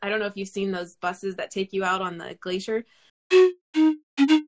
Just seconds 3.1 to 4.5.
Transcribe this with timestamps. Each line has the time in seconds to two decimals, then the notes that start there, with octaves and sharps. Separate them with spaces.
3.31 F#4
3.75 D#4
4.18 C#4
4.28 D#4